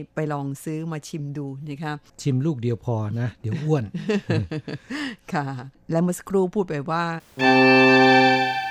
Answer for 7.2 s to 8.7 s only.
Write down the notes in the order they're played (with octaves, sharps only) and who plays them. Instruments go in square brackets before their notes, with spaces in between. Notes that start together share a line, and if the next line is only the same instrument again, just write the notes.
[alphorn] C3 [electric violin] G5 A5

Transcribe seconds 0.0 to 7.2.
ไปลองซื้อมาชิมดูนะคะชิมลูกเดียวพอนะ เดี๋ยวอ้วนค่ะและเมื่อสักครู่พูดไปว่า